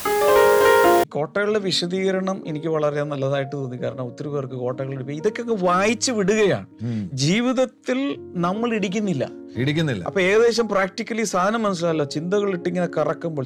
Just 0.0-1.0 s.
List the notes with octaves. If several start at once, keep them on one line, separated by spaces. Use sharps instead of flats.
G#4
D5
C5
A#4
C5
A#4
F4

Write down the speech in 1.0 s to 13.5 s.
കോട്ടകളുടെ വിശദീകരണം എനിക്ക് വളരെ നല്ലതായിട്ട് തോന്നി. കാരണം ഒത്തിരി പേർക്ക് കോട്ടകളുടെ ഇതൊക്കെ വായിച്ചു വിടുകയാണ്. ജീവിതത്തിൽ നമ്മൾ ഇടിക്കുന്നില്ല. ഇടിക്കുന്നില്ല. അപ്പൊ ഏകദേശം പ്രാക്ടിക്കലി സാധനം മനസ്സിലായല്ലോ. ചിന്തകൾ ഇട്ടിങ്ങനെ കറക്കുമ്പോൾ